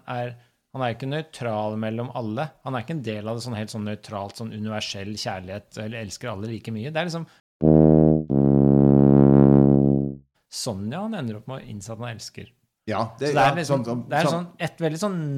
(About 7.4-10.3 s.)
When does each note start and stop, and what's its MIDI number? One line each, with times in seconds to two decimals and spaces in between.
7.62 8.17 39
8.30 10.13 37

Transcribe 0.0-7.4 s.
er Han er ikke nøytral mellom alle. Han er ikke en del av det sånn helt sånn nøytralt, sånn universell kjærlighet, eller elsker alle like mye. Det er liksom